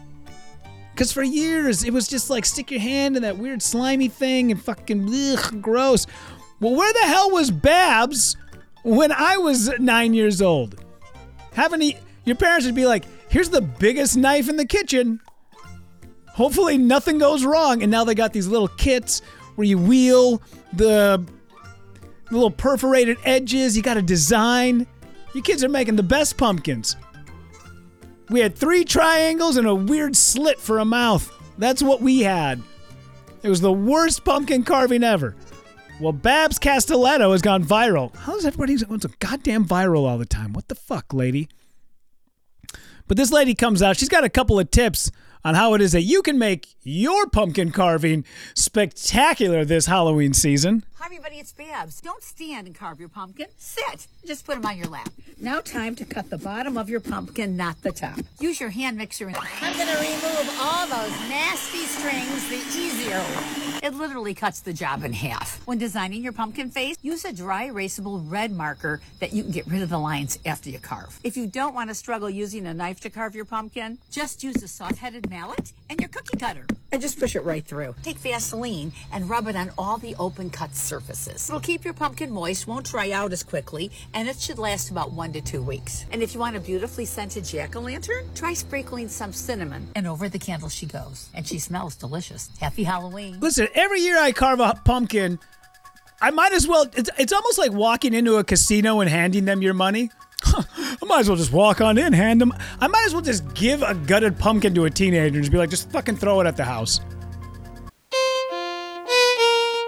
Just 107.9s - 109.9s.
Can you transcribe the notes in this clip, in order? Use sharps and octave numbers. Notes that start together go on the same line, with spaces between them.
C5
F4
B4
A#4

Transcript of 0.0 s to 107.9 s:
Because for years, it was just like stick your hand in that weird slimy thing and fucking ugh, gross. Well, where the hell was Babs when I was nine years old? Having a, your parents would be like, here's the biggest knife in the kitchen. Hopefully, nothing goes wrong. And now they got these little kits where you wheel the little perforated edges. You got to design. You kids are making the best pumpkins. We had three triangles and a weird slit for a mouth. That's what we had. It was the worst pumpkin carving ever. Well, Babs Castelletto has gone viral. How does everybody want so goddamn viral all the time? What the fuck, lady? But this lady comes out. She's got a couple of tips on how it is that you can make your pumpkin carving spectacular this Halloween season. Hi, everybody, it's Babs. Don't stand and carve your pumpkin. Sit. Just put them on your lap. Now, time to cut the bottom of your pumpkin, not the top. Use your hand mixer. And I'm going to remove all those nasty strings the easier way. It literally cuts the job in half. When designing your pumpkin face, use a dry erasable red marker that you can get rid of the lines after you carve. If you don't want to struggle using a knife to carve your pumpkin, just use a soft-headed mallet and your cookie cutter. And just push it right through. Take Vaseline and rub it on all the open cut surfaces. It'll keep your pumpkin moist, won't dry out as quickly, and it should last about one to two weeks. And if you want a beautifully scented jack-o'-lantern, try sprinkling some cinnamon. And over the candle she goes. And she smells delicious. Happy Halloween. Listen, every year I carve a pumpkin, I might as well. It's, it's almost like walking into a casino and handing them your money. I might as well just walk on in, hand them. I might as well just give a gutted pumpkin to a teenager and just be like, just fucking throw it at the house.